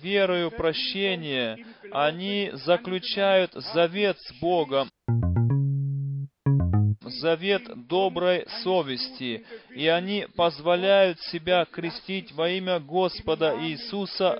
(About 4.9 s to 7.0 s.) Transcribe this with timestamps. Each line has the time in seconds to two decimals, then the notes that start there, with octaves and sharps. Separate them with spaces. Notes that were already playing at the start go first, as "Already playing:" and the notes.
5.08 A#2
5.23 F2
5.36 A#2
5.50 C#3
6.46 C#3
6.60 F2
6.73 G#2